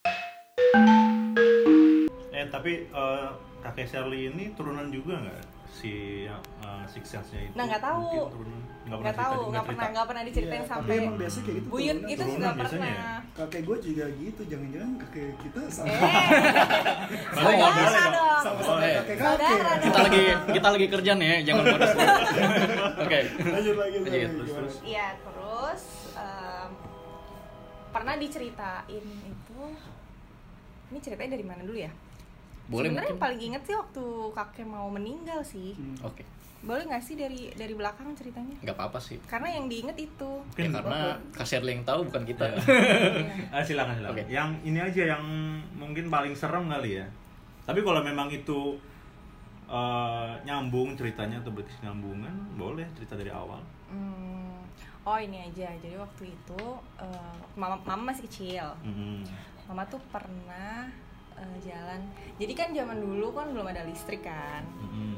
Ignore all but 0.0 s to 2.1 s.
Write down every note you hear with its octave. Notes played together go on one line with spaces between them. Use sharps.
F5
B4
A3
A5
A#4
D#4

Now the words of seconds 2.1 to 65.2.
Eh tapi eh, kakek Shirley ini turunan juga nggak si uh, Six Sense-nya itu? Nah, nggak tahu. Nggak pernah tahu nggak pernah nggak pernah diceritain Iya, sampai Tapi emang biasa kayak gitu. buyut turunan. itu juga biasanya ya? pernah Kakek gue juga gitu, jangan-jangan kakek kita sama eh Oh, dong sama-sama Eh. kakek-kakek. Saudara Kita lagi kita lagi kerja nih ya, jangan modus. Oke. Lanjut lagi, terus, iya terus pernah diceritain itu ini ceritanya dari mana dulu ya Boleh sebenarnya paling inget sih waktu kakek mau meninggal sih Hmm. Oke. boleh nggak sih dari dari belakang ceritanya nggak apa-apa sih. karena yang diinget itu Ya, Mungkin karena Kak Shirley yang tahu bukan kita. Ah, silakan silakan. Oke. Yang ini aja yang mungkin paling serem kali ya. Tapi kalau memang itu eh, nyambung ceritanya atau berkesinambungan, boleh cerita dari awal. Hmm, oh ini aja jadi waktu itu eh, mama mama masih kecil Mhm. mama tuh pernah eh, jalan jadi kan zaman dulu kan belum ada listrik kan Mhm.